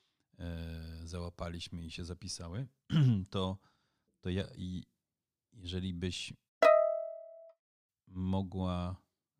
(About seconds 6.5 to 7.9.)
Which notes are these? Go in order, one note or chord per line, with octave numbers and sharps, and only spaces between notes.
D#5 E5